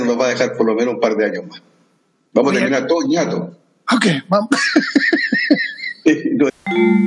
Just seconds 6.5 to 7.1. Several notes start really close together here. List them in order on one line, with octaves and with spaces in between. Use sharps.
G3 F4 A3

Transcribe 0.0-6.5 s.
nos va a dejar por lo menos un par de años más. Vamos a terminar todo ñato. Ok, vamos. no,